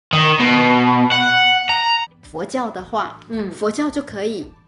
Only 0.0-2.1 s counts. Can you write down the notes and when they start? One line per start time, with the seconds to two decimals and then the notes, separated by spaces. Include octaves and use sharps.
0.13 D#3
0.40 B2
1.12 F#5
1.69 A#5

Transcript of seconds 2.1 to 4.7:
佛教的话，嗯，佛教就可以